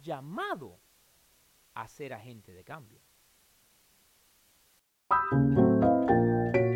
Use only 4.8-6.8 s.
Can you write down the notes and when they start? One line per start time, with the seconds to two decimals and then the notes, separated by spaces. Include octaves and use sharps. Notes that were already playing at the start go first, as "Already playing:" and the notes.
5.11 B5 D#6 E6 G6
5.32 D#2 C#3
5.55 A2 F#3 A3 C4
5.82 C4 E4 B4 D#5 F5
6.08 A#1 F3 A#3 A#4 G5 A6
6.54 A#2 F#4 C#5 B6 D7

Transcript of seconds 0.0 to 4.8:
llamado a ser agente de cambio.